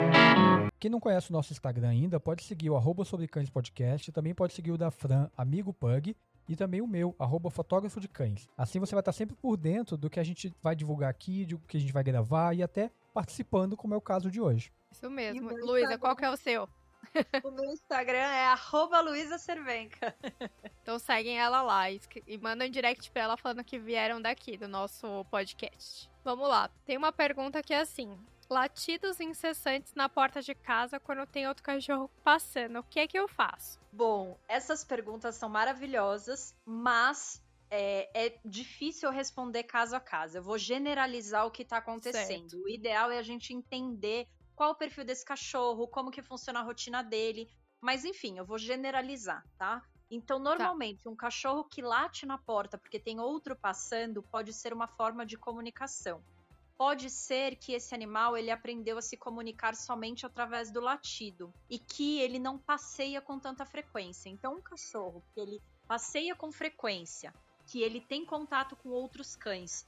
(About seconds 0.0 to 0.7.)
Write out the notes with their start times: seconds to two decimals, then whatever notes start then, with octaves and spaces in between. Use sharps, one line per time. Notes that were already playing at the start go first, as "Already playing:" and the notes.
Already playing: C#3 E3
0.14 A#3 C#4 E4
0.35 G#2 F#3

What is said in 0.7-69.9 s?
Quem não conhece o nosso Instagram ainda, pode seguir o arroba sobre cães podcast, também pode seguir o da Fran, amigo Pug, e também o meu, arroba fotógrafo de cães. Assim você vai estar sempre por dentro do que a gente vai divulgar aqui, do que a gente vai gravar e até participando, como é o caso de hoje. Isso mesmo. Luísa, qual que é o seu? O meu Instagram é arroba. Então seguem ela lá e, e mandam um direct pra ela falando que vieram daqui, do nosso podcast. Vamos lá. Tem uma pergunta que é assim. Latidos incessantes na porta de casa quando tem outro cachorro passando. O que é que eu faço? Bom, essas perguntas são maravilhosas, mas é, é, difícil responder caso a caso. Eu vou generalizar o que está acontecendo. Certo. O ideal é a gente entender qual o perfil desse cachorro, como que funciona a rotina dele. Mas enfim, eu vou generalizar, tá? Então, tá. normalmente, tá. um cachorro que late na porta porque tem outro passando pode ser uma forma de comunicação. Pode ser que esse animal ele aprendeu a se comunicar somente através do latido e que ele não passeia com tanta frequência. Então, um cachorro que ele passeia com frequência que ele tem contato com outros cães.